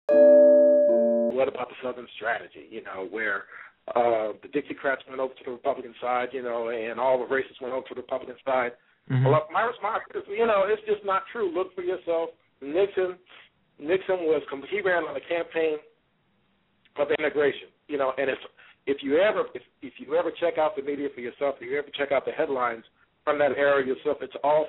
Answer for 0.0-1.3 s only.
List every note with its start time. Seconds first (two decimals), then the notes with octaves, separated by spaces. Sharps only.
0.09 C4 E4 A4 D5
0.87 A#3 F4 A4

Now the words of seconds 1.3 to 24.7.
what about the Southern strategy?" You know, where uh, the Dixiecrats went over to the Republican side, you know, and all the racists went over to the Republican side. Mm-hmm. Well, my response is, you know, it's just not true. Look for yourself. Nixon, Nixon was he ran on a campaign of integration, you know, and it's if you ever if, if you ever check out the media for yourself, if you ever check out the headlines from that era yourself, it's all